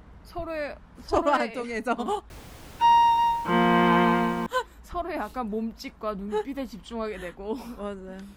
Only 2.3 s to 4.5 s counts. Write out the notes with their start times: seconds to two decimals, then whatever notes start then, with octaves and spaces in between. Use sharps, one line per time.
2.80 A#5
3.46 F3 A#3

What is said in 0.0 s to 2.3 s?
서로의 서로 안 통해서.